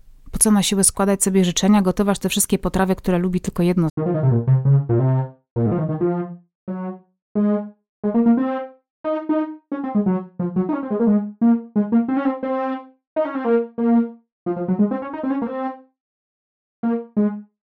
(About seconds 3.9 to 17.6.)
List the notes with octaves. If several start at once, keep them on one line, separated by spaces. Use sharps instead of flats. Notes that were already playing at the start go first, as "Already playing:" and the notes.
D#3
F3
D#3
C3
A#2
C3
C#3
A#2
C3
A#2
G#2
F3
D#3
D#3
F3
F#3
G#3
G#3
A#3
A#3
C4
D#4
D#4
C#4
C4
G#3
F#3
F3
F#3
D#4
C#4
C4
G#3
A#3
G#3
A#3
G#3
A#3
C4
C#4
C4
C4
D#4
C#4
C4
A#3
A#3
F3
F3
F#3
G#3
C4
C#4
D#4
C4
C#4
A#3
C4
A#3
G#3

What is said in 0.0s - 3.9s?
Po co na siłę składać sobie życzenia, gotować te wszystkie potrawy, które lubi tylko jedno